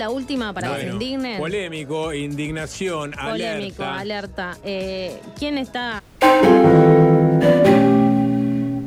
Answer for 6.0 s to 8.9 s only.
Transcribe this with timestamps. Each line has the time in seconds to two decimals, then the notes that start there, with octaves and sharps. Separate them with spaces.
6.22 D#4 C5 G5 C6
6.43 G3 C4 F4 G#4 A4
6.64 D#3 E3
7.42 B3 D4 D5
7.65 B2 A3 C#4 G4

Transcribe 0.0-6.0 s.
la última para que se Bueno, indignen. Polémico, indignación, Polémico, alerta. alerta. Eh, ¿Quién está?